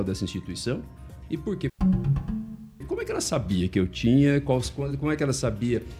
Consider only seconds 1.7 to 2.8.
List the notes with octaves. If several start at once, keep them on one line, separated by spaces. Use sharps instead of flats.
F#3
A#2
C#3
E3
A3